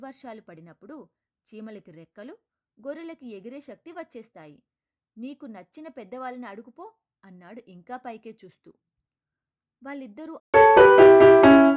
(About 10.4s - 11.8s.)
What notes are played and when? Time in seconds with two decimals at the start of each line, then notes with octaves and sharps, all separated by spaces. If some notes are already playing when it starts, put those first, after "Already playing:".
10.54 A4 C#5
10.76 G4 B4
10.98 E4 G4
11.20 E4 G4
11.43 C#4 E4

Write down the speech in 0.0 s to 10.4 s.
వర్షాలు పడినప్పుడు చీమలకి రెక్కలు గొర్రెలకి ఎగిరే శక్తి వచ్చేస్తాయి. నీకు నచ్చిన పెద్దవాళ్ళని అడుగుపో అన్నాడు ఇంకా పైకే చూస్తూ. వాళ్ళిద్దరూ